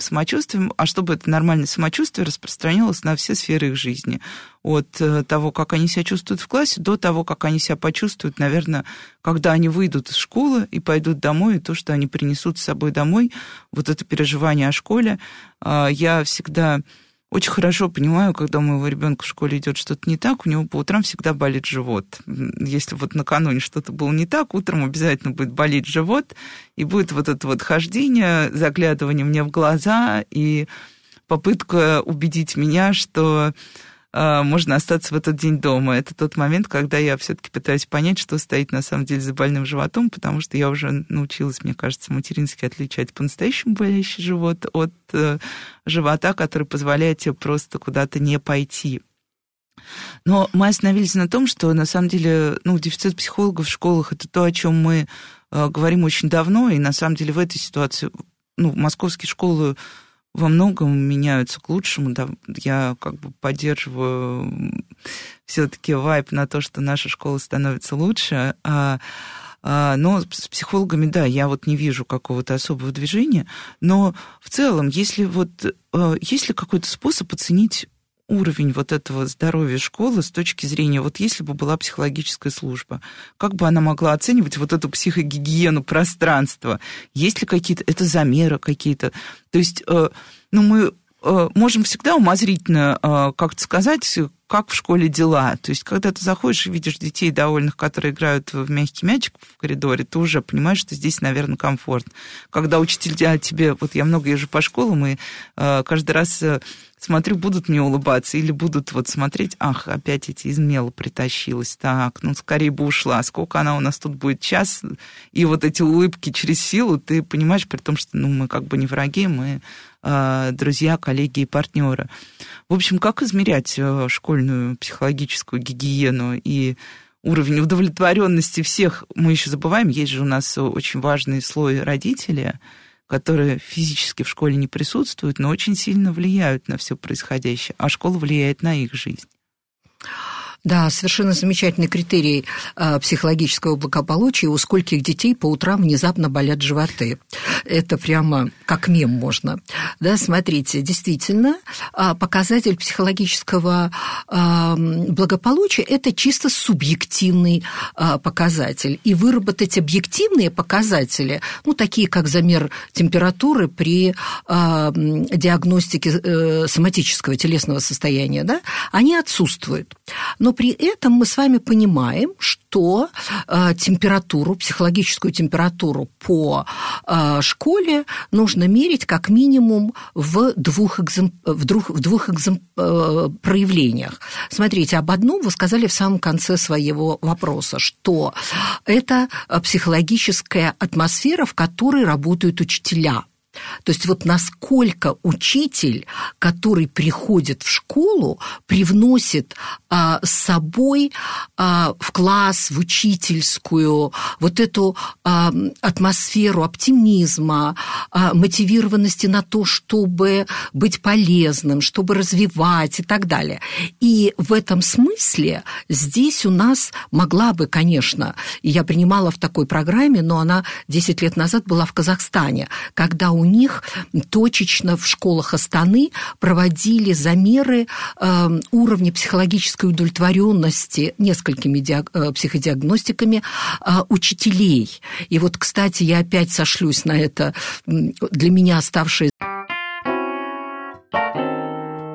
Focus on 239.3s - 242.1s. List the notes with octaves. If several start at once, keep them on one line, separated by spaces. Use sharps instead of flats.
G3 D7
F4
C4 C#4 E4 F#4
A3 F#4 A#4 D5 F5 A5
D#3 C4 C#4 F#4 A4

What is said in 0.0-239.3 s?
самочувствием, а чтобы это нормальное самочувствие распространялось на все сферы их жизни. От э, того, как они себя чувствуют в классе, до того, как они себя почувствуют, наверное, когда они выйдут из школы и пойдут домой, и то, что они принесут с собой домой, вот это переживание о школе. А, я всегда очень хорошо понимаю, когда у моего ребенка в школе идет что-то не так, у него по утрам всегда болит живот. Если вот накануне что-то было не так, утром обязательно будет болеть живот, и будет вот это вот хождение, заглядывание мне в глаза и попытка убедить меня, что можно остаться в этот день дома. Это тот момент, когда я все-таки пытаюсь понять, что стоит на самом деле за больным животом, потому что я уже научилась, мне кажется, матерински отличать по-настоящему болящий живот от э, живота, который позволяет тебе просто куда-то не пойти. Но мы остановились на том, что на самом деле ну, дефицит психологов в школах это то, о чем мы э, говорим очень давно, и на самом деле в этой ситуации ну, московские школы во многом меняются к лучшему. Да, я как бы поддерживаю все-таки вайп на то, что наша школа становится лучше. А, а, но с психологами, да, я вот не вижу какого-то особого движения. Но в целом, если вот а, есть ли какой-то способ оценить уровень вот этого здоровья школы с точки зрения, вот если бы была психологическая служба, как бы она могла оценивать вот эту психогигиену пространства? Есть ли какие-то, это замеры какие-то? То есть, э, ну, мы можем всегда умозрительно э, как-то сказать, как в школе дела. То есть, когда ты заходишь и видишь детей довольных, которые играют в мягкий мячик в коридоре, ты уже понимаешь, что здесь, наверное, комфорт. Когда учителя тебе... Вот я много езжу по школам, и каждый раз смотрю, будут мне улыбаться или будут вот смотреть, ах, опять эти из мела притащилась, так, ну, скорее бы ушла, сколько она у нас тут будет, час, и вот эти улыбки через силу, ты понимаешь, при том, что, ну, мы как бы не враги, мы э, друзья, коллеги и партнеры. В общем, как измерять э, школьную психологическую гигиену и уровень удовлетворенности всех, мы еще забываем, есть же у нас очень важный слой родителей, которые физически в школе не присутствуют, но очень сильно влияют на все происходящее, а школа влияет на их жизнь. Да, совершенно замечательный критерий э, психологического благополучия, у скольких детей по утрам внезапно болят животы. Это прямо как мем можно. Да, смотрите, действительно, а, показатель психологического а, благополучия– это чисто субъективный а, показатель. И выработать объективные показатели, ну, такие как замер температуры при диагностике э, соматического телесного состояния, да, они отсутствуют. Но но при этом мы с вами понимаем, что э, температуру, психологическую температуру по э, школе нужно мерить как минимум в двух, экзем... в двух, в двух экзем... Э, проявлениях. Смотрите, об одном вы сказали в самом конце своего вопроса, что это психологическая атмосфера, в которой работают учителя– то есть вот насколько учитель, который приходит в школу, привносит а, с собой а, в класс, в учительскую вот эту а, атмосферу оптимизма, а, мотивированности на то, чтобы быть полезным, чтобы развивать и так далее. И в этом смысле здесь у нас могла бы, конечно, я принимала в такой программе, но она 10 лет назад была в Казахстане, когда у них них точечно в школах Астаны проводили замеры э, уровня психологической удовлетворенности несколькими. Э, психодиагностиками э, учителей. И вот, кстати, я опять сошлюсь на это для меня оставшие